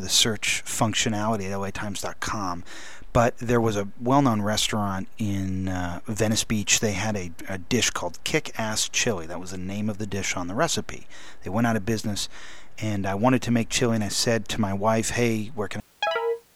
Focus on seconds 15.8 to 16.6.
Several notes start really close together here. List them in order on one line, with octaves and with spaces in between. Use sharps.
G#5 E5 B5 A#4